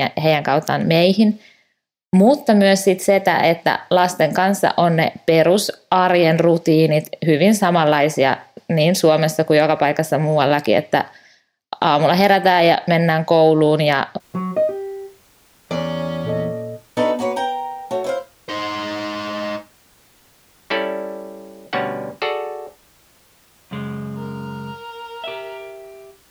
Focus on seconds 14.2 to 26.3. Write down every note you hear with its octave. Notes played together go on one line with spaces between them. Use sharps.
F#3
D#5
G4
E2 C#4 D5
A#2 A4 D#5
B3 D4 D#4 F#4 A4 B4
A#3 F#4 B4 C#5
A#4 G5 A#5
A3 F#4 C#5
E4 C5 F5
D#4 C5
G3 C#4 E4 A4 D5
D2 B2 G3 C#4 F#5
F#4 G#4 A4 D5
F#2 C#3 G#3
A#4
G4 E5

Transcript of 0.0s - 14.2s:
ja heidän kauttaan meihin. Mutta myös sit sitä, että lasten kanssa on ne perusarjen rutiinit hyvin samanlaisia niin Suomessa kuin joka paikassa muuallakin, että aamulla herätään ja mennään kouluun ja